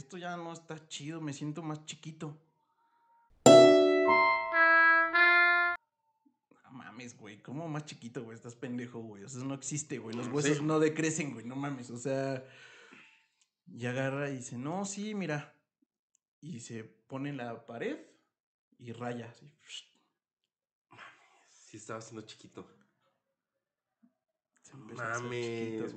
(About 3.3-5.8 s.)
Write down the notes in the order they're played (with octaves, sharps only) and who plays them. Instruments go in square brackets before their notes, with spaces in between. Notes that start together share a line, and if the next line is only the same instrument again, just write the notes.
[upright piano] D4 F#4 [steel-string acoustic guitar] E5
[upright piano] A#5 [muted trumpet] C6
[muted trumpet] E4
F4